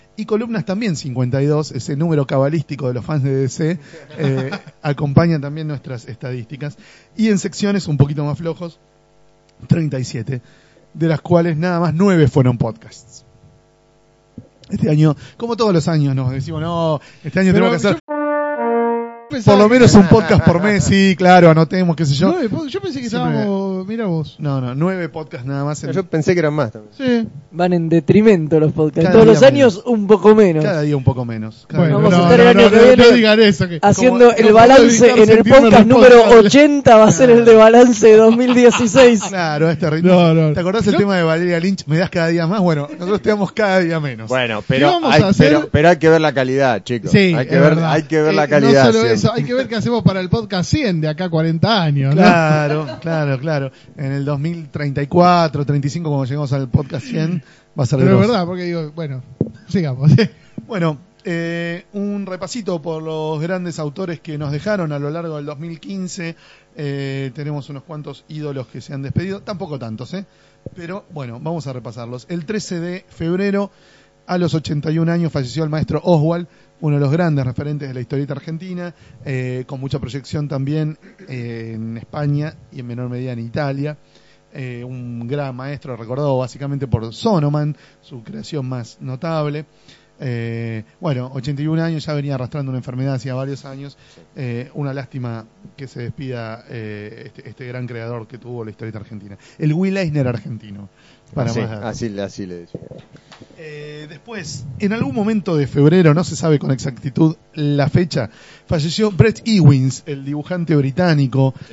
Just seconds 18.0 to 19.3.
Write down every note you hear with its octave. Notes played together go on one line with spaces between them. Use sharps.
D4
A#3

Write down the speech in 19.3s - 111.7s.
pensaba por lo menos un podcast por mes, sí, claro, anotemos, qué sé yo. Yo, pensé que Siempre- estábamos. Mira vos. No, no, nueve podcasts nada más. en- Yo pensé que eran más también. Sí. Van en detrimento los podcasts. Cada Todos los años un poco menos. cada día un poco menos. Cada Bueno, Vamos a estar el año no, que no, viene no digan eso. Que, Haciendo como- el balance en el podcast número responsable. 80 va a ser el de balance de 2016. menos. Claro, este ritmo. No, no. ¿Te acordás Yo- el tema de Valeria Lynch? ¿Me das cada día más? Bueno, nosotros te damos cada día menos. Bueno, ¿Qué pero vamos hay, a hacer? pero, pero hay que ver la calidad, chicos. Sí, hay que es ver, verdad. hay que ver Eh, la calidad. No solo siempre. eso, hay que ver qué hacemos para el podcast 100 de acá a 40 años. ¿no? Claro, claro, claro. En el 2034, 35, cuando lleguemos al podcast 100, va a ser Pero es verdad, porque digo, bueno, sigamos. Bueno, eh, un repasito por los grandes autores que nos dejaron a lo largo del 2015. Eh, tenemos unos cuantos ídolos que se han despedido, tampoco tantos, ¿eh? Pero bueno, vamos a repasarlos. El 13 de febrero, a los 81 años, falleció el maestro Oswald, uno de los grandes referentes de la historieta argentina, eh, con mucha proyección también eh, en España y en menor medida en Italia. Eh, un gran maestro recordado básicamente por Sonoman, su creación más notable. Eh, bueno, 81 años, ya venía arrastrando una enfermedad hacía varios años. Eh, una lástima que se despida eh, este, este gran creador que tuvo la historieta argentina. El Will Eisner argentino. Para así, más datos. así, así le decía. Eh, después, en algún momento de febrero, no se sabe con exactitud la fecha, falleció Brett Ewins, el dibujante británico,